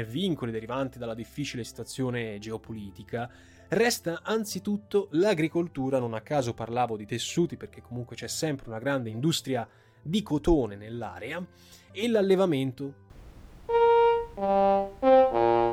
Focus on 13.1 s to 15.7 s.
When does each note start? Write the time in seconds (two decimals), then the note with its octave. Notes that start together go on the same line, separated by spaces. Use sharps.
13.70 A#4
14.38 G3
15.03 C4
15.32 A#2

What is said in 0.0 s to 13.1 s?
e vincoli derivanti dalla difficile situazione geopolitica, resta anzitutto l'agricoltura, non a caso parlavo di tessuti perché comunque c'è sempre una grande industria di cotone nell'area, e l'allevamento,